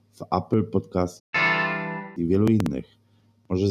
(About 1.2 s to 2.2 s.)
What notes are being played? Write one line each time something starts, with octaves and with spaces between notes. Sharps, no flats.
E3 G3 D4 F4 A4